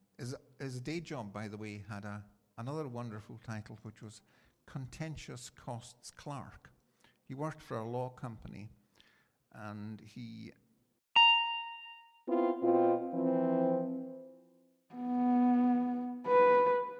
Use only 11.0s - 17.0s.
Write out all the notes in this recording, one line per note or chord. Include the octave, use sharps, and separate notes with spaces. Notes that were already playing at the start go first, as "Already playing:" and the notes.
A#5
B3 C4 E4 F4
B2 C4 F4
E3 F3 C4
B3
B4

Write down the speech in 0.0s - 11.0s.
his, his day job, by the way, had a, another wonderful title, which was Contentious Costs Clerk. He worked for a law company and he